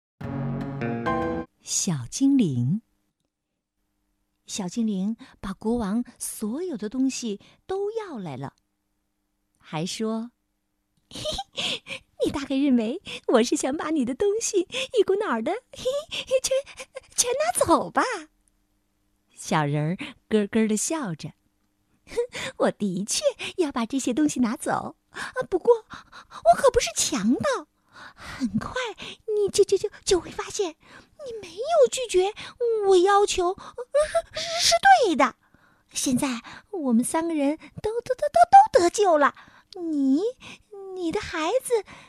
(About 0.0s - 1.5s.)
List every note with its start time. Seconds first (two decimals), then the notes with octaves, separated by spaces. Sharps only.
0.21 F#1 A#2 C#3
0.61 C4
0.81 A#2
1.06 C2 E3 A#3 G5 C6 G6
1.22 F2 B3